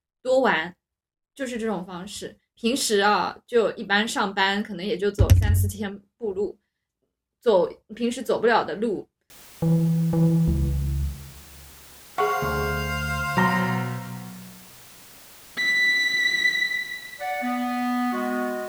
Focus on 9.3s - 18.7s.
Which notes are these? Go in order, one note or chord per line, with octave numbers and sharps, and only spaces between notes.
E3
E3
C#2
G#4 C5 F5 F#5 C#6
D2
B2 F#3 A#5 C6
B6
D5 F#5
B3
G#3 B3 F#4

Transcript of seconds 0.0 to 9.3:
多玩，就是这种方式。平时啊，就一般上班可能也就走三四天步路，走平时走不了的路，